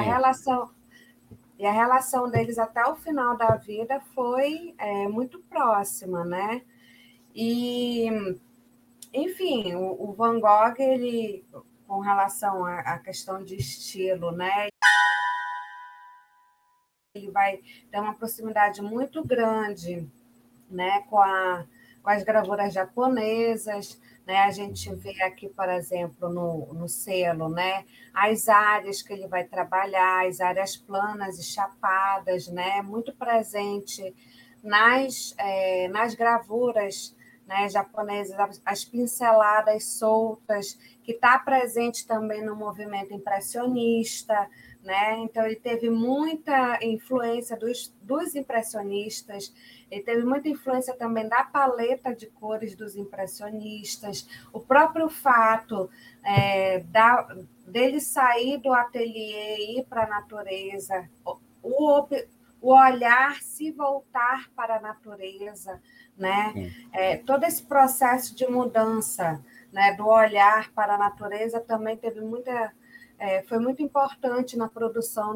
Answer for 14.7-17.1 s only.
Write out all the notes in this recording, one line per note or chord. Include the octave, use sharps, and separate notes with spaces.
G#5 B5 F#6 G6 A6 A#6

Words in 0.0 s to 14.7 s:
a relação, e a relação deles até o final da vida foi é, muito próxima, né? E enfim, o, o Van Gogh, ele, com relação à, à, questão de estilo, né,